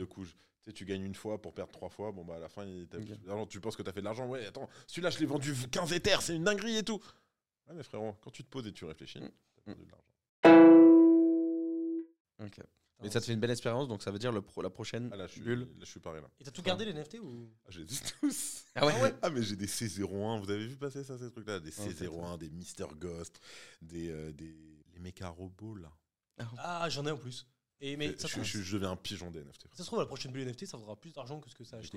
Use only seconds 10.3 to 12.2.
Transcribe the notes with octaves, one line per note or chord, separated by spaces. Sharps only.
E4 B4 C5 E5